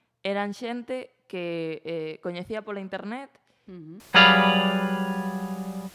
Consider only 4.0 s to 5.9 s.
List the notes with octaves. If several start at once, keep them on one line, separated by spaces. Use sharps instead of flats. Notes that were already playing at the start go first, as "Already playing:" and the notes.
F#3 G3 G#4 B4 D5 F5